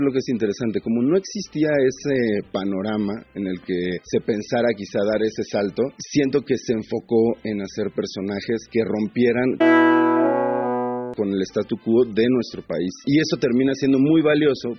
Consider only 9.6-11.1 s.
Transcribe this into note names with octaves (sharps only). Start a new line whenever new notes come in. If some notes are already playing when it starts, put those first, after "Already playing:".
Already playing: B2 E4
C#4
B3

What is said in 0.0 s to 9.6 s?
es lo que es interesante. Como no existía ese panorama en el que se pensara quizá dar ese salto, siento que se enfocó en hacer personajes que rompieran